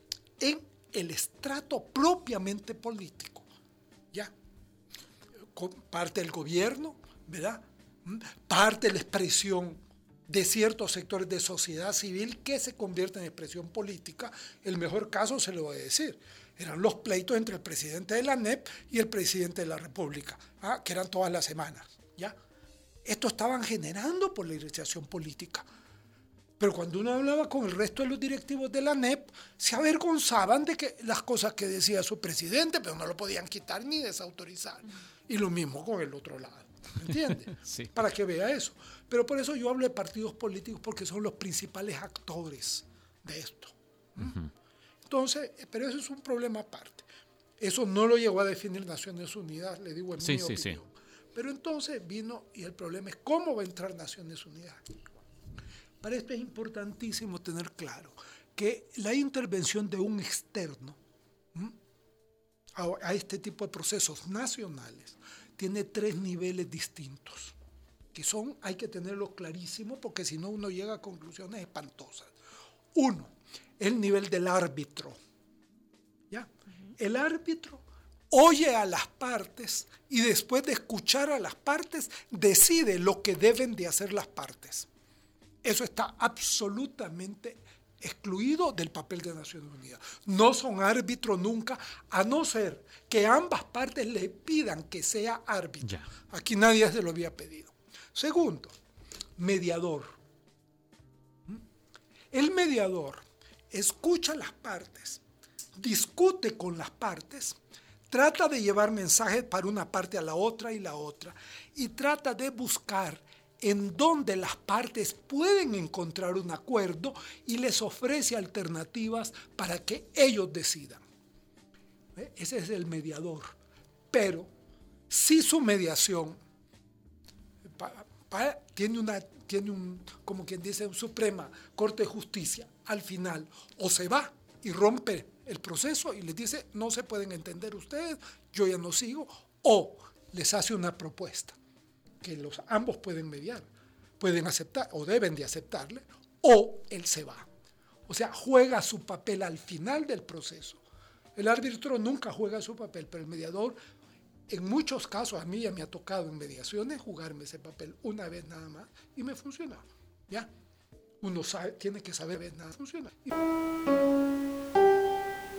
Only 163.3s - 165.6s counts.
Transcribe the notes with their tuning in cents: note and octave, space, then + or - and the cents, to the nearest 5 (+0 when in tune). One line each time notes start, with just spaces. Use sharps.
E4 -25
C#4 +5
G4 +0